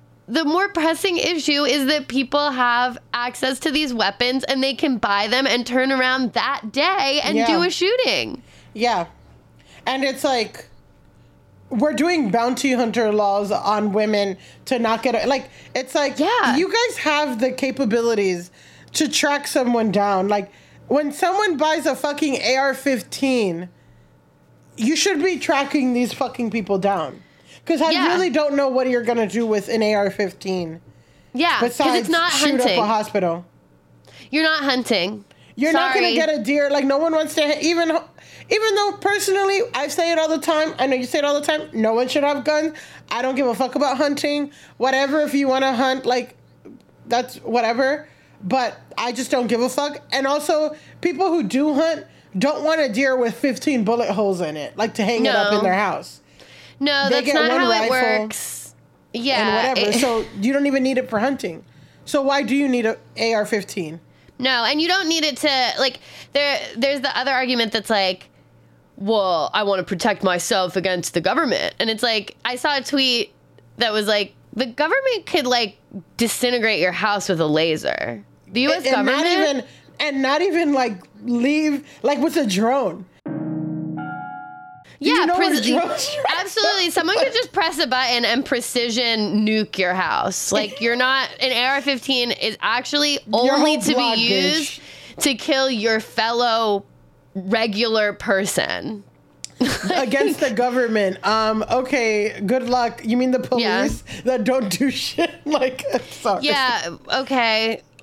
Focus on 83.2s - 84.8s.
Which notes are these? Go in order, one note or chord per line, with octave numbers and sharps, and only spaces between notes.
C#3 E3 G3 A#3 C#4 D#4
F#5 G#5 F6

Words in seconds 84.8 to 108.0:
Yeah, you know where preci- drones absolutely. Someone could just press a button and precision nuke your house. Like you're not an AR-15 is actually only to be used to kill your fellow regular person. against the government. Um, okay, good luck. You mean the police that don't do shit? Like, sorry. Yeah. Okay.